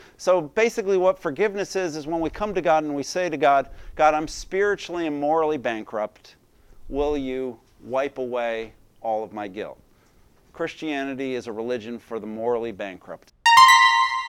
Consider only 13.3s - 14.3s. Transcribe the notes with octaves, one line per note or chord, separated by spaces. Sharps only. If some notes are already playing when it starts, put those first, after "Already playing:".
A#5
C6
B6